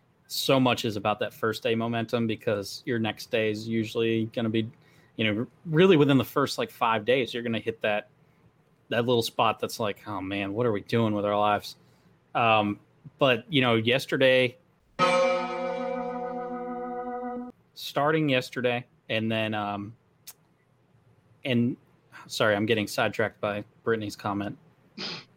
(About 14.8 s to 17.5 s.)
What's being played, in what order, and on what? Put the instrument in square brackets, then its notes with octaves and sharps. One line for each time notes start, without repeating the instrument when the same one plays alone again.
[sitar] F3 B4 [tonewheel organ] B3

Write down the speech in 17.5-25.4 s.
starting yesterday and then um and sorry, I'm getting sidetracked by Brittany's comment.